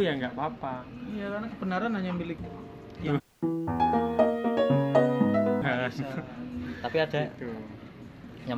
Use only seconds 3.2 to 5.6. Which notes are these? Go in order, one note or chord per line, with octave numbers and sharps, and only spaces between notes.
E3
E2
G#5
A#3
A#3 D#5
A#3
C#5
C#3
B3 D#5
G#2
E5
B3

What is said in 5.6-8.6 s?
Tuhan. Tapi ada Gitu. yang